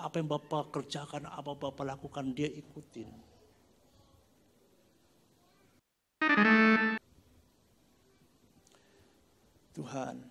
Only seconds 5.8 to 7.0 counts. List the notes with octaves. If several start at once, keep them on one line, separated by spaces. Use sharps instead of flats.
D#4
D4
G#3
A3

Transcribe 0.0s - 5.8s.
apa yang Bapa kerjakan, apa Bapa lakukan, dia ikutin.